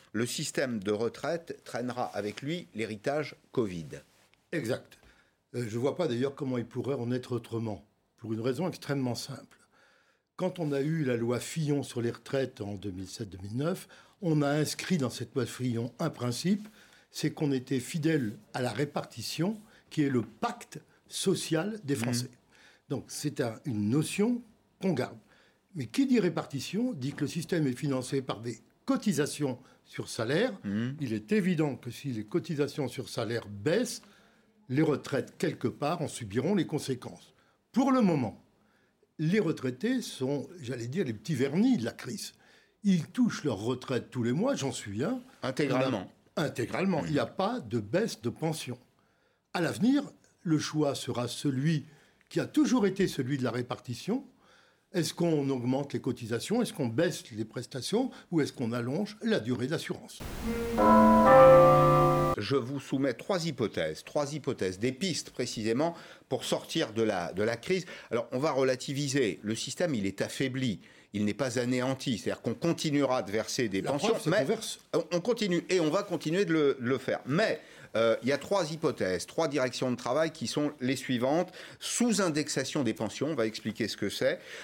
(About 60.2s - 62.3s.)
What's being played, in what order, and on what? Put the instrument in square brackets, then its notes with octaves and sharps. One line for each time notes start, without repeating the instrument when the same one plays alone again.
[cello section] A#3
[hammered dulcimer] G#2 E4 C6 [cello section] A3
[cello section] D3 F4 [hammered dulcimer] C4 G4 D5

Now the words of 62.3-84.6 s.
Je vous soumets trois hypothèses, trois hypothèses, des pistes précisément pour sortir de la, de la crise. Alors, on va relativiser. Le système, il est affaibli. Il n'est pas anéanti. C'est-à-dire qu'on continuera de verser des pensions. mais on continue. Et on va continuer de le, de le faire. Mais euh, il y a trois hypothèses, trois directions de travail qui sont les suivantes. Sous-indexation des pensions, on va expliquer ce que c'est.